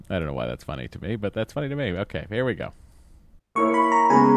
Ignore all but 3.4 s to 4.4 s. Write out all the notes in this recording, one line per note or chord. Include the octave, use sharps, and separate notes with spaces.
A#3 E4 A#4 C#5 C#6
B5
A#5
C#3 G#3 B3 G#5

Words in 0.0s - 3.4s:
I don't know why that's funny to me, but that's funny to me. Okay, here we go.